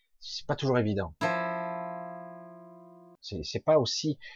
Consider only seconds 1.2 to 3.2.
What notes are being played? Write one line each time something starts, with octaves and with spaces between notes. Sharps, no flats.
F3 E4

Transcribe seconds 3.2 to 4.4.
C'est pas aussi